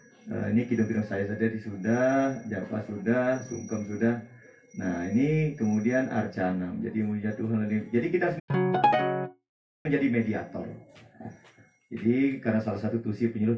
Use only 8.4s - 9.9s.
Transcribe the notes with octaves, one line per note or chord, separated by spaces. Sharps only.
C#3 F#3
C#2 F#5
G#5
D#5 F#5
C#3 F#3